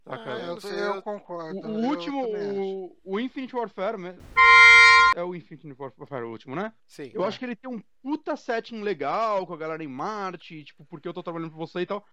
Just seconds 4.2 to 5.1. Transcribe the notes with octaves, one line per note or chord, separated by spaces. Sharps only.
A#4 C6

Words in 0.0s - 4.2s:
Ah, Saca? eu Eu, eu concordo. O, o último, o, o Infinite Warfare, né?